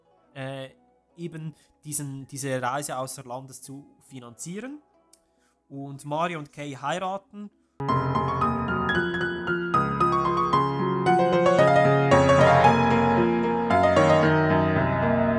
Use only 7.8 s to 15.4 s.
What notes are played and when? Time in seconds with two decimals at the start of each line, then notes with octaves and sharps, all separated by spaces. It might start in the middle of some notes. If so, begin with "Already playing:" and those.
Already playing: C#3
7.89 F1 C6
8.15 F1 C6
8.28 C#6
8.41 D#2 D#6
8.68 F#3 F6
8.89 G#6
8.94 F3 F#6
9.14 G#6
9.20 F3 F#6
9.47 F3 F6
9.74 C#2 D#6
10.00 F3 D#6
10.12 C#6
10.25 F3 C6
10.37 C#6
10.53 C#3 C6
10.79 F#3
11.06 F3 F#5
11.19 C5
11.32 F3 C5
11.46 C#5
11.58 C#3 D#5
11.67 F5
11.76 D#5
11.85 C#3
12.11 F2 C#5
12.29 C#5
12.38 F1 D#5
12.47 F5
12.64 A#3 G#5
12.90 A#3
13.17 F3
13.43 A#3
13.70 F#2 F5
13.83 D#5
13.96 D#3 C#5
14.09 D#5
14.23 D#3
14.50 F#2
14.76 C2
15.02 A#3